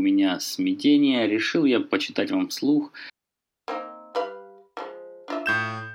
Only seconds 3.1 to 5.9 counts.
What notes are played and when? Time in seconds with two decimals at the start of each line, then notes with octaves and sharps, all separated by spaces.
3.68 A#3 C4 D#4
4.15 G3 B4 F5
4.77 E3 F3 G#3
5.28 D4 F4 E5
5.46 A2 G6 E7